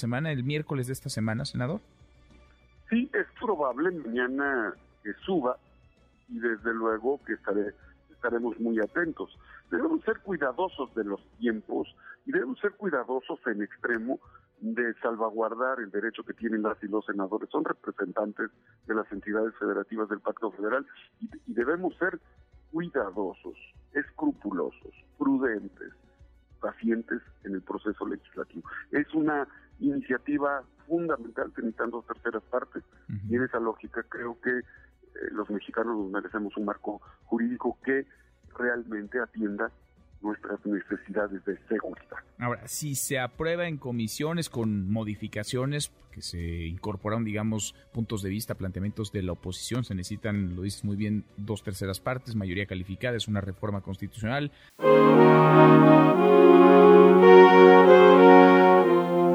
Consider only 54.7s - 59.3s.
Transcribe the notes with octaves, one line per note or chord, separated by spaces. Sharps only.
D#3 A#3 C#4 G#4 C5
F#4 A#4
D#4 F#4
D#4 F#4
F#3 C#4 F4 G#4
F#4 A#4
F#3 C#4
G#4 C5
F#4 A#4
F3 C4 F4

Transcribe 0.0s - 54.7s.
semana, el miércoles de esta semana, Sí, es probable mañana que suba y desde luego que estaré, estaremos muy atentos. Debemos ser cuidadosos de los tiempos y debemos ser cuidadosos en extremo de salvaguardar el derecho que tienen las y los senadores. Son representantes de las entidades federativas del Pacto Federal y, y debemos ser cuidadosos, escrupulosos, prudentes, pacientes en el proceso legislativo. Es una iniciativa fundamental que necesitan dos terceras partes y en esa lógica creo que eh, los mexicanos nos merecemos un marco jurídico que realmente atienda nuestras necesidades de seguridad. Ahora, si se aprueba en comisiones con modificaciones que se incorporaron, digamos, puntos de vista, planteamientos de la oposición, se necesitan, lo dices muy bien, dos terceras partes, mayoría calificada, es una reforma constitucional,